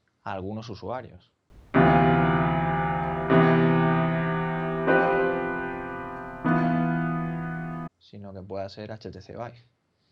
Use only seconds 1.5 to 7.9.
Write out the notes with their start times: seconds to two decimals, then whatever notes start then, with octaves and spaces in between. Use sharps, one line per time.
1.74 D2 C3 E3 B3 F4
3.30 C3 E3 B3
4.87 F3 C4 G4 B4
6.44 E3 B3 F4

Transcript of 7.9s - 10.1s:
sino que pueda ser HTC Vive.